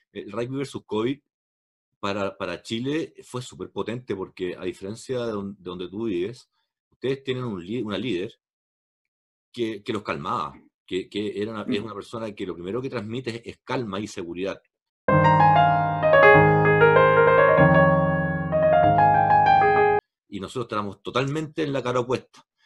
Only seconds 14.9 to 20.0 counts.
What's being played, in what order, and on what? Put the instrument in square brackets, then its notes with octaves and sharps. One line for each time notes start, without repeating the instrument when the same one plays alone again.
[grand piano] G2 D#3 C5
A#5
G#5
F5
D#5
C#5
G#4
G#2 D#3
G#4
A#4
C5
A#4
C5
C#5
D#5
F2 D#3 C#5
C#5
D#5
D#5
F5
G#2 D#3 F5
G#5
G5
G#5
G5
G#4
G#4